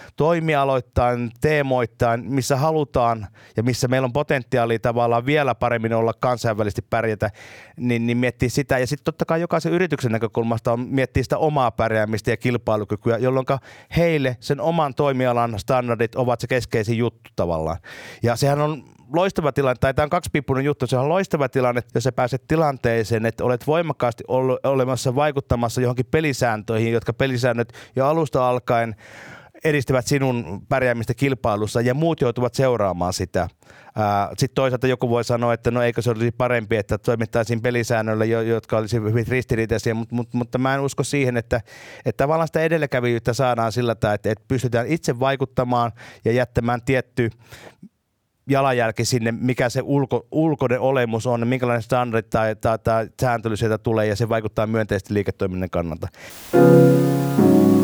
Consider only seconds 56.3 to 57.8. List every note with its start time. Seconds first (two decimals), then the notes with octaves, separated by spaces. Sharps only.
56.53 C#3 F3 B3 F4
57.38 G#2 F#3 C#4 F#4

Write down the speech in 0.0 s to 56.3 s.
toimialoittain, teemoittain, missä halutaan ja missä meillä on potentiaalia tavallaan vielä paremmin olla kansainvälisesti pärjätä, niin, niin miettiä sitä. Ja sitten totta kai jokaisen yrityksen näkökulmasta on miettiä sitä omaa pärjäämistä ja kilpailukykyä, jolloin heille sen oman toimialan standardit ovat se keskeisin juttu tavallaan. Ja sehän on loistava tilanne, tai tämä on kaksipiippunen juttu, se on loistava tilanne, jos sä pääset tilanteeseen, että olet voimakkaasti ollut, olemassa vaikuttamassa johonkin pelisääntöihin, jotka pelisäännöt jo alusta alkaen edistävät sinun pärjäämistä kilpailussa ja muut joutuvat seuraamaan sitä. Sitten toisaalta joku voi sanoa, että no eikö se olisi parempi, että toimittaisiin pelisäännöillä, jotka olisi hyvin ristiriitaisia, mutta, mutta, mutta mä en usko siihen, että, että tavallaan sitä edelläkävijyyttä saadaan sillä tavalla, että, että pystytään itse vaikuttamaan ja jättämään tietty jalanjälki sinne, mikä se ulko, ulkoinen olemus on, minkälainen standardit tai, tai, tai sääntely sieltä tulee ja se vaikuttaa myönteisesti liiketoiminnan kannalta.